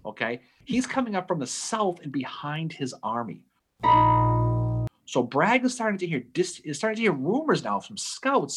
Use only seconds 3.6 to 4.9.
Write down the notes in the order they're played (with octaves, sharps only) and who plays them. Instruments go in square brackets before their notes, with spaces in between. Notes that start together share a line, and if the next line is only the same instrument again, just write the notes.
[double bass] A#1 [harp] D#4 A#5 B5